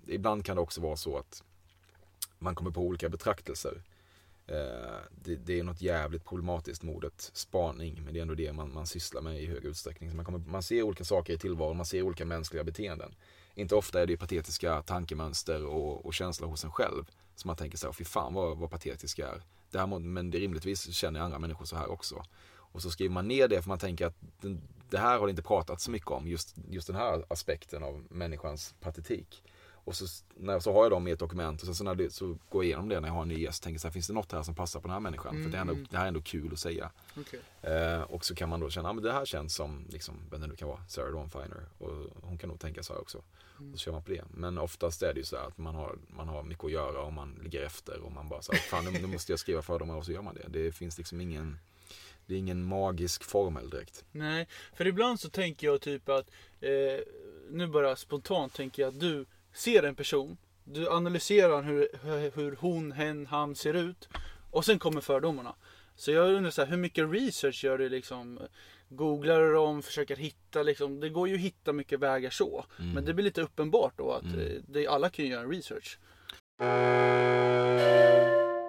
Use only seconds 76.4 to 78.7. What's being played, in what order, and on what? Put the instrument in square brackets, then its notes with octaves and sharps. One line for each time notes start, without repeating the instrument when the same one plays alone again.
[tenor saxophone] B2 [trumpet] G#4
[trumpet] F4 [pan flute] D5